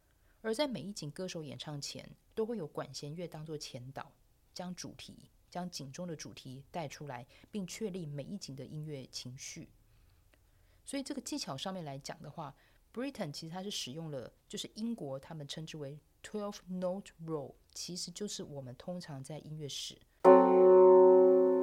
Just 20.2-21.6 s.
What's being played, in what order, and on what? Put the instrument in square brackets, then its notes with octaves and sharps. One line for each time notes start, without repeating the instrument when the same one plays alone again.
[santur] F#3 C4 A4 F#5